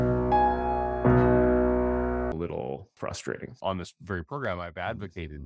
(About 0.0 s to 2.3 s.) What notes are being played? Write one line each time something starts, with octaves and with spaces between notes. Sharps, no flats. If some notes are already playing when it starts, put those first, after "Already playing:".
Already playing: B1 B2
G#5
B1 B2